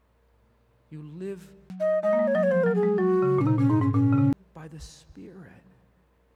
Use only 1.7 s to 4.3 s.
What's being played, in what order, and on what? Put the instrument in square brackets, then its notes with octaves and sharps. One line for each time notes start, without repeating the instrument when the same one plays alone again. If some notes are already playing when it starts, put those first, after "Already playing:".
Already playing: [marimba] F#3
[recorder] D#5
[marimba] G#3 [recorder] D#5
[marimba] A#3
G#3
[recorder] C#5
[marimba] F#3 [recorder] D#5
[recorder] C#5
[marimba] F3 [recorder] C5
[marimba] F#3 [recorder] A#4
[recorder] G#4
[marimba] G#3
[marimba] F#3 [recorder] F#4
[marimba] C#3
[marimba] A#2 [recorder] C#4
[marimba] C3 [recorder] D#4
[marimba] A#2 [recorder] C#4
[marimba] G#2 [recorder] D#4
[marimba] G#2 [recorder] C#4
[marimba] A#2 [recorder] C#4
[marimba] C#3
C3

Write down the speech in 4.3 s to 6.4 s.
by the Spirit.